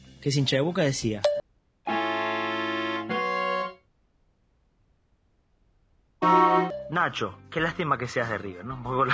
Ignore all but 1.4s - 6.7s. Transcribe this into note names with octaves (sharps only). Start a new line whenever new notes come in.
A2 C#4 E4 F4 A4 G#5
F#3 B4 C#5 F5 C6
F3 D#4 F#4 A#5 C#6 E6